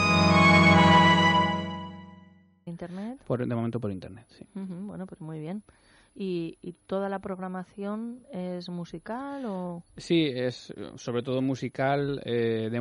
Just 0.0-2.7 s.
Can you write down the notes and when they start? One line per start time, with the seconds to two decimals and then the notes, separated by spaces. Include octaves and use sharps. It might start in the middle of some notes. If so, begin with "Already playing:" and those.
Already playing: F#2 E3 G#3 D#6
0.33 C#6
0.76 B5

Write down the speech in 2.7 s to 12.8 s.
internet? Por, de momento por internet, sí. Bueno, pues muy bien. ¿Y, ¿Y toda la programación es musical o...? Sí, es sobre todo musical. eh, de